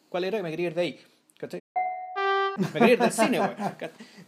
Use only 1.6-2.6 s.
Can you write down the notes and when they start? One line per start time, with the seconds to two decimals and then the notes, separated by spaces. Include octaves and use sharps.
1.76 E5 F#5
2.17 G4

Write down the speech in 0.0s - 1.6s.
¿Cuál era? Que me quería ir de ahí. ¿Cachai?